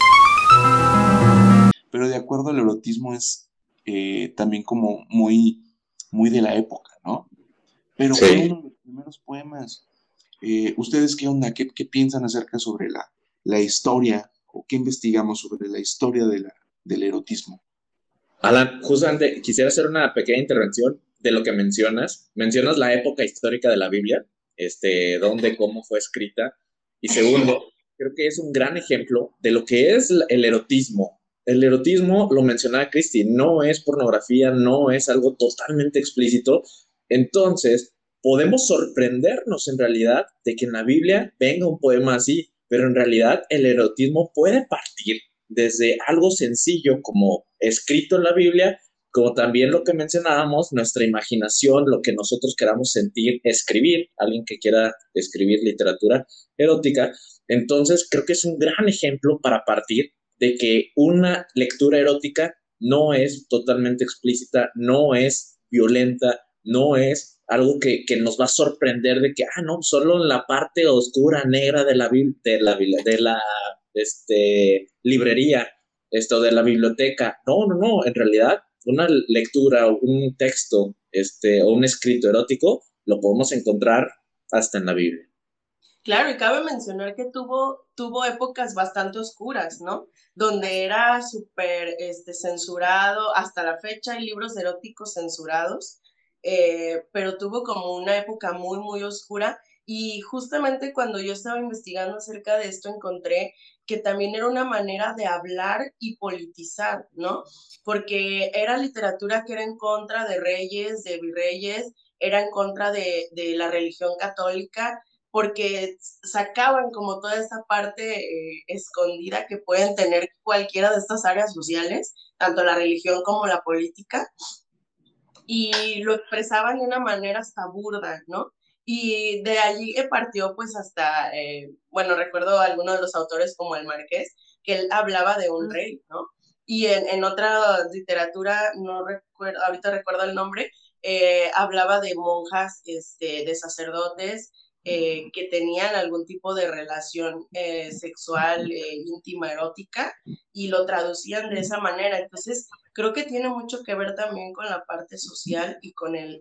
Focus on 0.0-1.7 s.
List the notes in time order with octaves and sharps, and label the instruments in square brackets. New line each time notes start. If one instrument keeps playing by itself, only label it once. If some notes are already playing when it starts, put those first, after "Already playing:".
[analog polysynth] C6
C#6
D6
D#6
[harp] B2 [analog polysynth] E6
[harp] C4
E2
G#3
G3
A#2
A#2
A#3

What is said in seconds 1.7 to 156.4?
pero de acuerdo al erotismo es eh, también como muy, muy de la época, ¿no? Pero fue uno de los primeros poemas. Eh, ¿Ustedes qué onda? ¿Qué, piensan acerca sobre la, la historia o qué investigamos sobre la historia del erotismo? Alan, justamente quisiera hacer una pequeña intervención de lo que mencionas. Mencionas la época histórica de la Biblia, este, dónde, cómo fue escrita. Y segundo, creo que es un gran ejemplo de lo que es el erotismo. El erotismo, lo mencionaba Cristi, no es pornografía, no es algo totalmente explícito. Entonces, podemos sorprendernos en realidad de que en la Biblia venga un poema así, pero en realidad el erotismo puede partir desde algo sencillo como escrito en la Biblia, como también lo que mencionábamos, nuestra imaginación, lo que nosotros queramos sentir, escribir, alguien que quiera escribir literatura erótica. Entonces, creo que es un gran ejemplo para partir de que una lectura erótica no es totalmente explícita, no es violenta, no es algo que, nos va a sorprender de que, ah, no, solo en la parte oscura, negra de la, de la, de la este, librería, esto de la biblioteca. No, no, no, en realidad una lectura, un texto este, o un escrito erótico lo podemos encontrar hasta en la Biblia. Claro, y cabe mencionar que tuvo, tuvo épocas bastante oscuras, ¿no? Donde era súper este, censurado, hasta la fecha hay libros eróticos censurados, eh, pero tuvo como una época muy, muy oscura. Y justamente cuando yo estaba investigando acerca de esto, encontré que también era una manera de hablar y politizar, ¿no? Porque era literatura que era en contra de reyes, de virreyes, era en contra de, de la religión católica porque sacaban como toda esta parte eh, escondida que pueden tener cualquiera de estas áreas sociales, tanto la religión como la política, y lo expresaban de una manera hasta burda, ¿no? Y de allí partió pues hasta, eh, bueno, recuerdo a algunos de los autores como el Marqués, que él hablaba de un rey, ¿no? Y en, en otra literatura, no recuerdo, ahorita recuerdo el nombre, eh, hablaba de monjas, este, de sacerdotes, eh, que tenían algún tipo de relación eh, sexual eh, íntima, erótica, y lo traducían de esa manera. Entonces, creo que tiene mucho que ver también con la parte social y con el